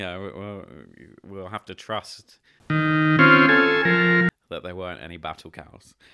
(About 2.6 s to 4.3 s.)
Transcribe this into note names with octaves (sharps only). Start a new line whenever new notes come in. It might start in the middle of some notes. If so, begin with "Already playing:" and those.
D#3
C4 C#4 F4
A4 G#5
F3 A#4